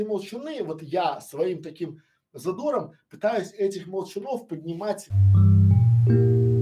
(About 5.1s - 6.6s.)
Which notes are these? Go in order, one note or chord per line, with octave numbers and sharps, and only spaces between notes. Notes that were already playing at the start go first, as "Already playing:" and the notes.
Already playing: G2
E3 G3
A#2
A#3 E4 G4